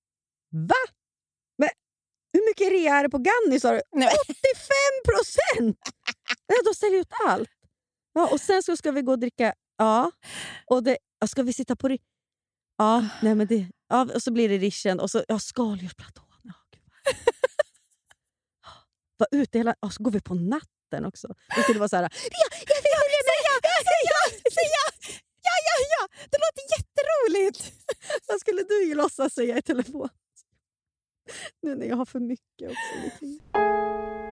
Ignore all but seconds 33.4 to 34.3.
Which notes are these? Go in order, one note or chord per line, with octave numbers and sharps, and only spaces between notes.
A3 G#4 G#5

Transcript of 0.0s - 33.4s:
Va? Men hur mycket rea är det på Ganni sa du? 85 procent! De ställer ut allt. Ja, och sen så ska vi gå och dricka... Ja. Och det, ja, ska vi sitta på... ri- Ja, nej men det, ja, och så blir det rischen och så ja, skaldjursplatån. Ja, gud vad- Var ute hela... Och så går vi på natten också. Det skulle vara så här... Ja, ja, ja, ja, ja, ja, ja! Ja, ja, ja! Det låter jätteroligt! Vad skulle du låtsas säga i telefon? Nu när jag har för mycket också.